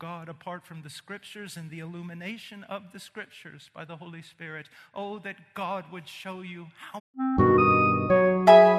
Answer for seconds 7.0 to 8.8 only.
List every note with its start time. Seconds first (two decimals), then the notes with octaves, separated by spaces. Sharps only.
7.17 C4
7.38 G2 B2 D#3 F#4
7.58 D#6
8.10 F#3 C#5
8.47 G#4 E5 G#5 B5